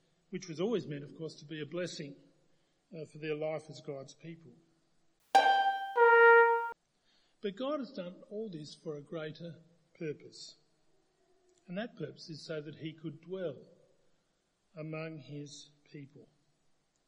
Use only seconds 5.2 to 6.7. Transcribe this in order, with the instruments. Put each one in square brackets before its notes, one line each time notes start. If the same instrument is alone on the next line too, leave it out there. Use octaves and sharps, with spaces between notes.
[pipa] G5
[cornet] A#4